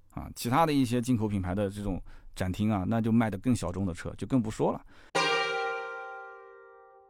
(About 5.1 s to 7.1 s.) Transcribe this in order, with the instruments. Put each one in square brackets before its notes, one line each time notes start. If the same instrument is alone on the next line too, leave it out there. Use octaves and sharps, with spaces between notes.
[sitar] G4 A#4 C5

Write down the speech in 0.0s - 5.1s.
啊，其他的一些进口品牌的这种展厅啊，那就卖的更小众的车，就更不说了。